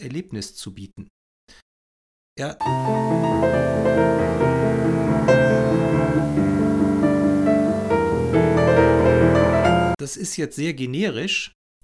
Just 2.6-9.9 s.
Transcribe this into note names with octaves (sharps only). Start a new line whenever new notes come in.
A5
C3 A#5
A3 A5
A#5
E3
A#5
E2
C5
C3 D5
A3
C5
E3 A#4
E2
C3 A#4
A3
E3
D2
C3 C5
A3
E3
D2
D3
G2
A3
G2
D3 D5
G2
A3 E5
G2
E2 A#4
E1
E3 A4
E1 D5
C5
E2 A#4
E1
C5
E3
D5
E1
E5
F3 F5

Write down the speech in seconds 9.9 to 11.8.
das ist jetzt sehr generisch,